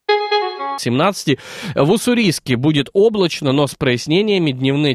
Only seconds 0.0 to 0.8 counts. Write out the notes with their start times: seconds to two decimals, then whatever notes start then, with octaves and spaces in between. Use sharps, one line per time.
0.09 G#4
0.20 G#4
0.31 G#4
0.42 F#4
0.59 C#4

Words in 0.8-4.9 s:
17. В Уссурийске будет облачно, но с прояснениями, дневные